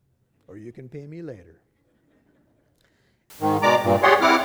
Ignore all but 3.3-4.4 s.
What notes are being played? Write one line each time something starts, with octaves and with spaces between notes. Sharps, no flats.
G#2 D#3
B2 G#3 D5 A#5 D6
G2 A#2
G4 G#4 C#5 D5 F#5 C6
C4 E4 F#5 D6 F6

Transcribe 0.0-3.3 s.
or you can pay me later.